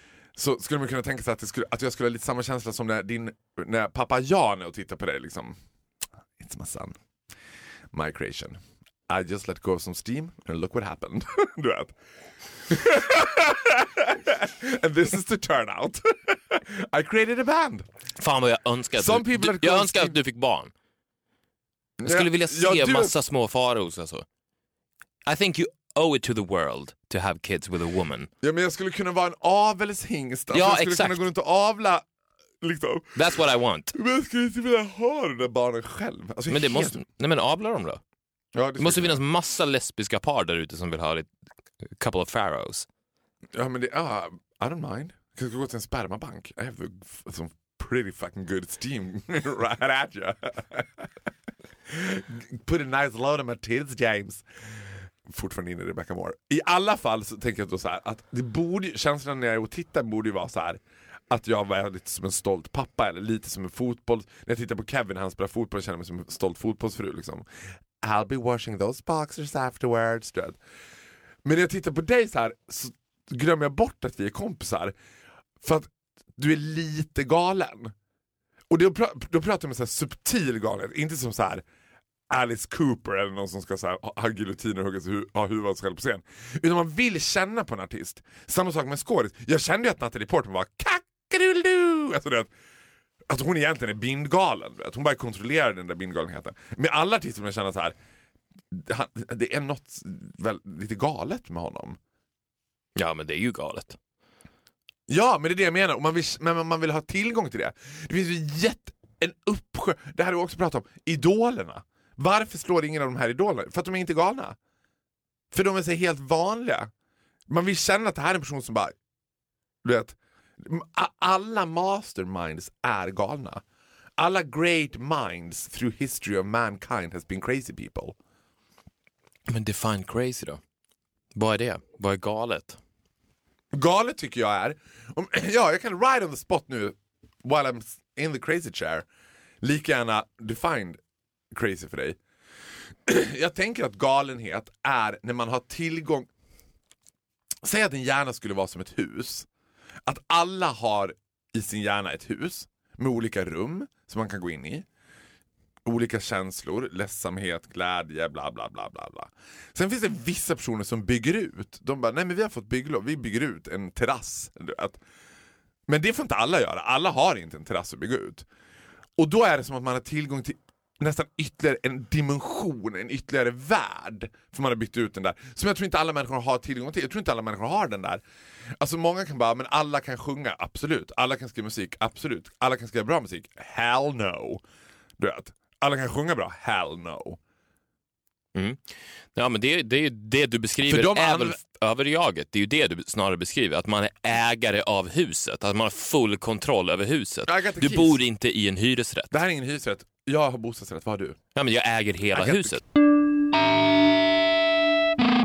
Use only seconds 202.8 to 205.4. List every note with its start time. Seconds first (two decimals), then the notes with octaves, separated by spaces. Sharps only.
202.96 D4
203.53 E5 A#5
205.19 A3 B3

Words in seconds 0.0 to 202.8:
så skulle man kunna tänka sig att, skulle, att jag skulle ha lite samma känsla som när, din, när pappa Jan är och tittar på dig. Liksom. It's my son my creation. I just let go of some steam and look what happened. du vet. and this is the turnout. I created a band. Fan vad jag önskar att, Some du, du, jag önskar att du fick barn. Jag skulle vilja se ja, du... massa små faros alltså. I think you owe it to the world to have kids with a woman. Ja men jag skulle kunna vara en avelshingst. Alltså, ja, jag skulle exakt. kunna gå runt och avla Liksom. That's what I want. Men skulle inte vilja ha de där barnen själv. Alltså, men det helt... måste, nej men avla dem då. Ja, det, det måste finnas massa lesbiska par där ute som vill ha ett couple of pharaohs. Ja men det, uh, I don't mind. Jag kan gå till en spermabank. I have a, some pretty fucking good steam right at you. Put a nice load of my tits James. Fortfarande inne i Rebecca Moore. I alla fall så tänker jag då så här, att det borde, känslan när jag är och tittar borde ju vara så här att jag var lite som en stolt pappa eller lite som en fotboll. När jag tittar på Kevin, han spelar fotboll, känner jag mig som en stolt fotbollsfru. Liksom. I'll be washing those boxers afterwards. Dread. Men när jag tittar på dig så här så glömmer jag bort att vi är kompisar. För att du är lite galen. Och då, då pratar jag om så här subtil galen, inte som så här Alice Cooper eller någon som ska så här, ha giljotin och hugga hu ha huvudet av sig själv på scen. Utan man vill känna på en artist. Samma sak med skådis. Jag kände ju att Natalie Portman var kack Alltså det, att hon egentligen är bindgalen. Att hon bara kontrollerar den där bindgalenheten. Med alla artister man känner så här. Det är något väl, lite galet med honom. Ja men det är ju galet. Ja men det är det jag menar, och man vill, men man vill ha tillgång till det. Det finns ju jätte, en uppsjö, det här har vi också pratat om, idolerna. Varför slår ingen av de här idolerna? För att de är inte galna. För de är så helt vanliga. Man vill känna att det här är en person som bara Du vet, alla masterminds är galna. Alla great minds through history of mankind has been crazy people. Men define crazy då? Vad är det? Vad är galet? Galet tycker jag är, om, ja jag kan ride on the spot nu while I'm in the crazy chair. Lika gärna define crazy för dig. jag tänker att galenhet är när man har tillgång, säg att en hjärna skulle vara som ett hus. Att alla har i sin hjärna ett hus med olika rum som man kan gå in i. Olika känslor, ledsamhet, glädje, bla bla bla bla bla. Sen finns det vissa personer som bygger ut. De bara, nej men vi har fått bygglov, vi bygger ut en terrass. Men det får inte alla göra, alla har inte en terrass att bygga ut. Och då är det som att man har tillgång till nästan ytterligare en dimension, en ytterligare värld. För man har byggt ut den där. Som jag tror inte alla människor har tillgång till. Jag tror inte alla människor har den där. Alltså många kan bara, men alla kan sjunga, absolut. Alla kan skriva musik, absolut. Alla kan skriva bra musik, hell no. Du vet. Alla kan sjunga bra, hell no. Mm. Ja, men det, det är ju det du beskriver de är väl överjaget. Det är ju det du snarare beskriver, att man är ägare av huset, att man har full kontroll över huset. Du keys. bor inte i en hyresrätt. Det här är ingen hyresrätt. Jag har bostadsrätt, vad har du? Ja, men jag äger hela I got the huset.